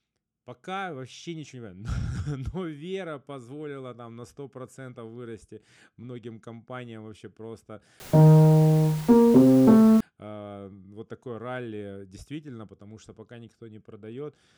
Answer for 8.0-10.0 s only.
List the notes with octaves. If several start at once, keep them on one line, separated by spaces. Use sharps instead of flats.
D#3
A#3
C3
A3